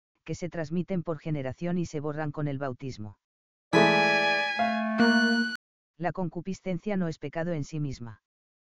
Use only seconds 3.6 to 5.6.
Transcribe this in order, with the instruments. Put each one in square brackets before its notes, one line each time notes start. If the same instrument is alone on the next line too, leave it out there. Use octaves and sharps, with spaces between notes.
[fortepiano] E3 G#3 A3 [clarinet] D5 [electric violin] G#5 [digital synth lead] B6
[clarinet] A3 [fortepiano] F5
[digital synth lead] A#3 [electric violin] F#6